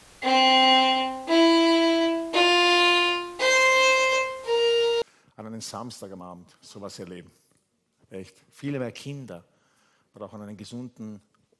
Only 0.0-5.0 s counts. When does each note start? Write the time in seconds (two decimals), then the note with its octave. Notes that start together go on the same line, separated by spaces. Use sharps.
0.23 C4
1.28 E4
2.33 F4
3.40 C5
4.45 A#4